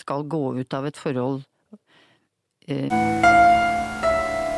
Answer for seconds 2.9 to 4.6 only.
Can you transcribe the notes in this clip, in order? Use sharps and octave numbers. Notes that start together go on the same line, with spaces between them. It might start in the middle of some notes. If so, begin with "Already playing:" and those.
Already playing: A2 E3 F#5
F5
E5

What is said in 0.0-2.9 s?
skal gå ut av et forhold eh,